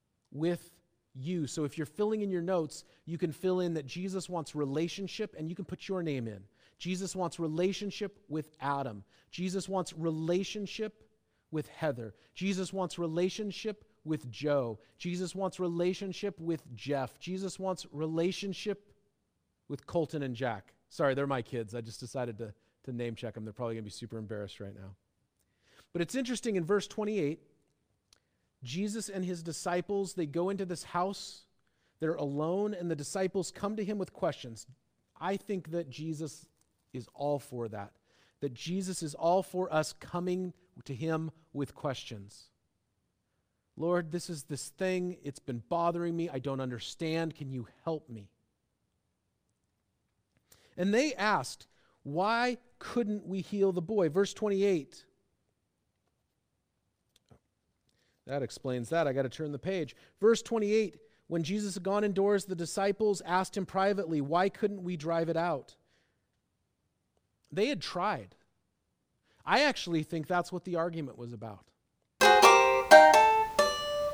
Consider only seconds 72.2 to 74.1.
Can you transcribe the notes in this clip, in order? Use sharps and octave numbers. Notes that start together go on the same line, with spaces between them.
F#4 G#4 C5
G4 A#4 C5 D6
D#4 F5 G5 A#5
A4
D5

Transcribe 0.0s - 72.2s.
with you. So if you're filling in your notes, you can fill in that Jesus wants relationship and you can put your name in. Jesus wants relationship with Adam. Jesus wants relationship with Heather. Jesus wants relationship with Joe. Jesus wants relationship with Jeff. Jesus wants relationship with Colton and Jack. Sorry, they're my kids. I just decided to to name check them. They're probably going to be super embarrassed right now. But it's interesting in verse 28, Jesus and his disciples, they go into this house. They're alone, and the disciples come to him with questions. I think that Jesus is all for that. That Jesus is all for us coming to him with questions. Lord, this is this thing. It's been bothering me. I don't understand. Can you help me? And they asked, Why couldn't we heal the boy? Verse 28. That explains that. I got to turn the page. Verse 28 When Jesus had gone indoors, the disciples asked him privately, Why couldn't we drive it out? They had tried. I actually think that's what the argument was about.